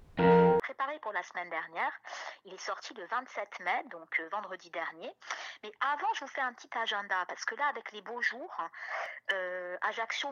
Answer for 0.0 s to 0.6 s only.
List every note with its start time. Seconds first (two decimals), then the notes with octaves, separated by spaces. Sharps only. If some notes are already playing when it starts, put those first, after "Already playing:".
0.19 F2 A#4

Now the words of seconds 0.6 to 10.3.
préparé pour la semaine dernière. Il est sorti le 27 mai, donc euh, vendredi dernier. Mais avant, je vous fais un petit agenda parce que là, avec les beaux jours, euh, Ajaccio